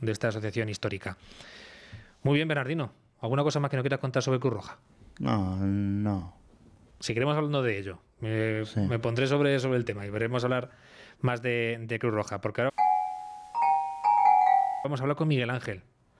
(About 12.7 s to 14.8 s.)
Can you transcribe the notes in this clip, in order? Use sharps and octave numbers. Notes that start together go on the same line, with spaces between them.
F#5 G#5
A#5
G5 A5
G#5 A#5
G5
F#5 G#5
F#5
F5 G5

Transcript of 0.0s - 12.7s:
de esta asociación histórica. Muy bien, Bernardino. ¿Alguna cosa más que no quieras contar sobre Cruz Roja? No, no. Seguiremos hablando de ello. Me, Sí. me pondré sobre, sobre el tema y veremos hablar más de, de Cruz Roja, porque ahora